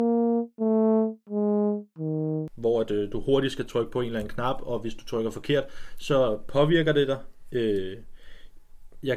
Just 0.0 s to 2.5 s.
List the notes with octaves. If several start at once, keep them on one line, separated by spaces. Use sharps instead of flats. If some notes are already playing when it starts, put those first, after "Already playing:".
Already playing: A#3
A3
G#3
D#3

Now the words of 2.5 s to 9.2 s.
hvor at, øh, du hurtigt skal trykke på en eller anden knap, og hvis du trykker forkert, så påvirker det dig. Øh, jeg